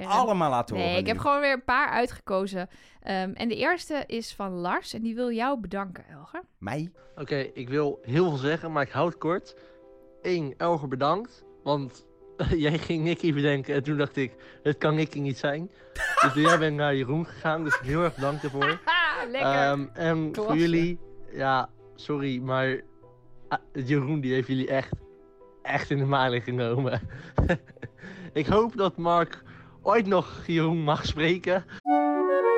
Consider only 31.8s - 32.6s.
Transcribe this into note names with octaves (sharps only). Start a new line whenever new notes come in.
D4 F#5
F#4
C#5
A#4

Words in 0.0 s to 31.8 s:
een- allemaal laten horen. Nee, ik heb gewoon weer een paar uitgekozen. Ehm, en de eerste is van Lars en die wil jou bedanken, Elger. Mij? Oké, ik wil heel veel zeggen, maar ik houd het kort. Eén, Elger bedankt. Want jij ging Nicky bedenken en toen dacht ik, het kan Nicky niet zijn. Dus jij bent naar Jeroen gegaan, dus heel erg bedankt daarvoor. Lekker. Ehm, en Klasse. voor jullie, ja, sorry, maar ah, Jeroen die heeft jullie echt, echt in de maling genomen. ik hoop dat Mark ooit nog Jeroen mag spreken,